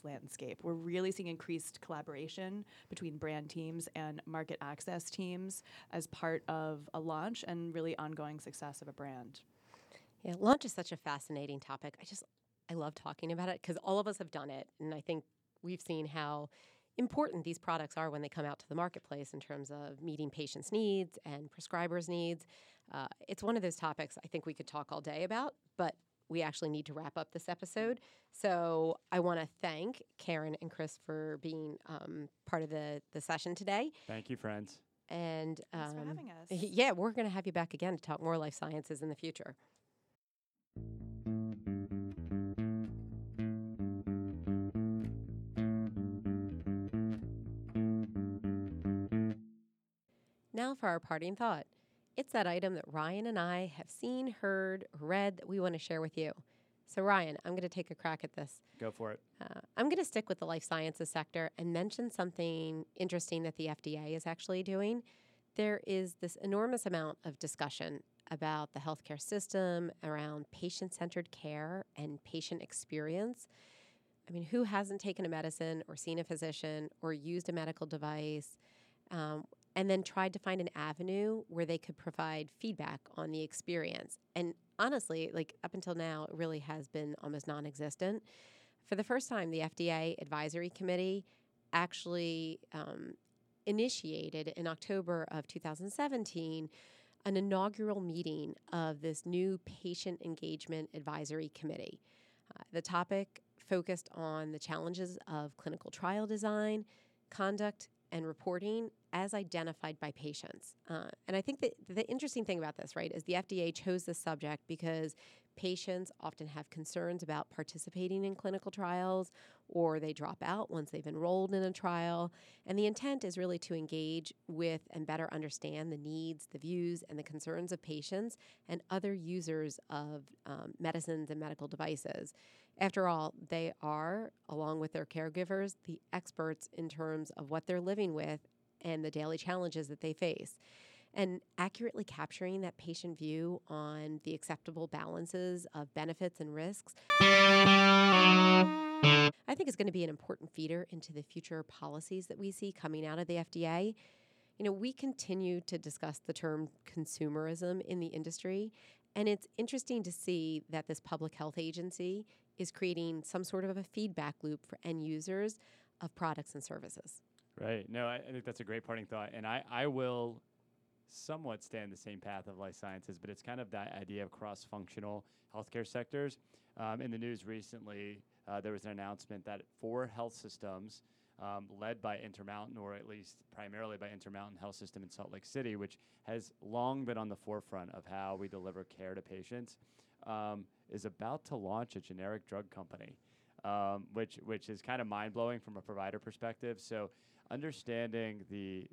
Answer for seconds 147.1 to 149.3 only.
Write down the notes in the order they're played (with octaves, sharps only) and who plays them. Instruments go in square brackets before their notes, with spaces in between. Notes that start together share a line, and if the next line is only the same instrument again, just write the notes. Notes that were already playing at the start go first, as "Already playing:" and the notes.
Already playing: [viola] D5
[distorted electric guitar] G3
G3
[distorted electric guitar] F#3 [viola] D#4
[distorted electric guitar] D3